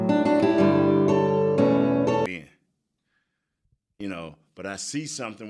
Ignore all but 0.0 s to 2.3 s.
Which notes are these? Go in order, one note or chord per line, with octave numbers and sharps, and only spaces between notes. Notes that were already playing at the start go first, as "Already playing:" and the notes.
Already playing: A2 F#3
D4
D4 F#4
E4 G4
G2 D3 G3
A4 C#5
E2 B2 A3 C#4
A4 C#5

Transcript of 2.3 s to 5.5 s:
end you know, but I see something